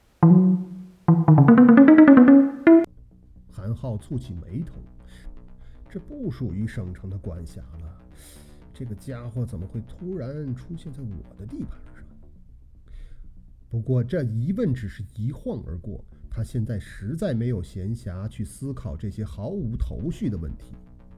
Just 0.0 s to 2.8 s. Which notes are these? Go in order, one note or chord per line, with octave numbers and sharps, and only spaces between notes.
E3
F#3
E3
D#3
C#3
A#3
B3
A#3
C#4
D#4
D#4
C#4
B3
C#4
E4